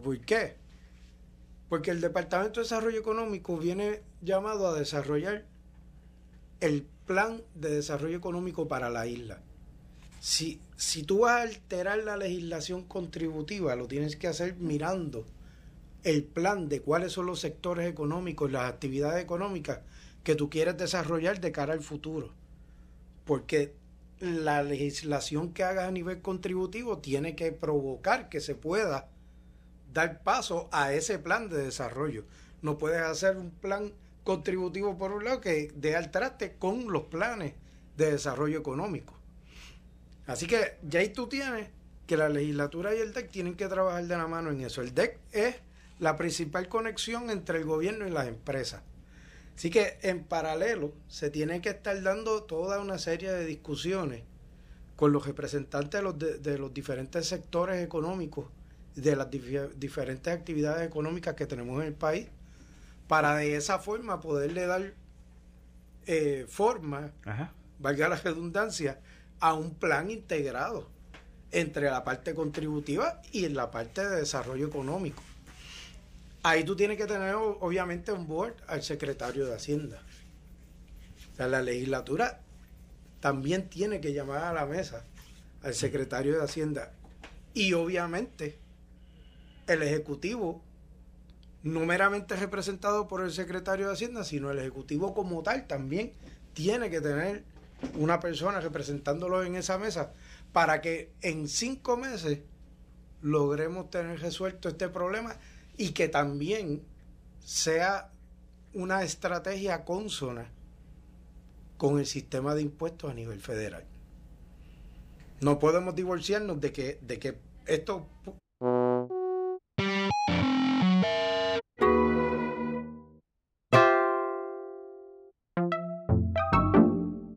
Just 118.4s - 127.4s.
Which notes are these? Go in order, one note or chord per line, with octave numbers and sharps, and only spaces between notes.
B2
F#4
G3
G#5
F2 D4
C4 G#5
F#3
A#4 E5
D#2 F#4 G#4 B4
F4 G4 C5 E5
F3
E5
F2 A2
E5 G5 D#6
G1 F#2 D#4 C#6 E6
F3 A3 A#3 D4 G4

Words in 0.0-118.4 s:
¿Por qué? Porque el Departamento de Desarrollo Económico viene llamado a desarrollar el plan de desarrollo económico para la isla. Si, si tú vas a alterar la legislación contributiva, lo tienes que hacer mirando el plan de cuáles son los sectores económicos, las actividades económicas que tú quieres desarrollar de cara al futuro. Porque la legislación que hagas a nivel contributivo tiene que provocar que se pueda dar paso a ese plan de desarrollo. No puedes hacer un plan contributivo por un lado que dé al traste con los planes de desarrollo económico. Así que ya ahí tú tienes que la legislatura y el DEC tienen que trabajar de la mano en eso. El DEC es la principal conexión entre el gobierno y las empresas. Así que en paralelo se tiene que estar dando toda una serie de discusiones con los representantes de los, de, los diferentes sectores económicos, de las diferentes actividades económicas que tenemos en el país, para de esa forma poderle dar eh, forma, valga la redundancia, a un plan integrado entre la parte contributiva y la parte de desarrollo económico. Ahí tú tienes que tener, obviamente, un board al secretario de Hacienda. O sea, la legislatura también tiene que llamar a la mesa al secretario de Hacienda. Y obviamente, el Ejecutivo, no meramente representado por el secretario de Hacienda, sino el Ejecutivo como tal, también tiene que tener una persona representándolo en esa mesa para que en cinco meses logremos tener resuelto este problema y que también sea una estrategia consona con el sistema de impuestos a nivel federal. No podemos divorciarnos de que, de que esto,